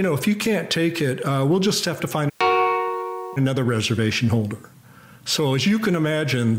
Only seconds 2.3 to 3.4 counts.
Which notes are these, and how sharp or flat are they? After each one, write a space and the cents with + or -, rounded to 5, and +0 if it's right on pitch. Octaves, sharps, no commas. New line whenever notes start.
F#4 +0 A#4 +0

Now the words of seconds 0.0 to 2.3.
you know if you can't take it, uh, we'll just have to find